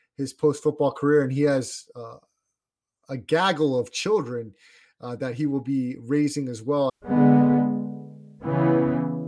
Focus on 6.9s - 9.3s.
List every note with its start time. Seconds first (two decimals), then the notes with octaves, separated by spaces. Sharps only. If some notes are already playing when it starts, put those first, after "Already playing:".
7.05 D3 G#3 B3
8.44 C#3 E3 B3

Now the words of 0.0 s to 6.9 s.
his post football career, and he has uh, a gaggle of children uh, that he will be raising as well.